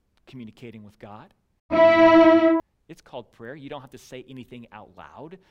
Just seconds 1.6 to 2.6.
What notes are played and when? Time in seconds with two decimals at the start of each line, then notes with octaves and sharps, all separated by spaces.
1.73 E4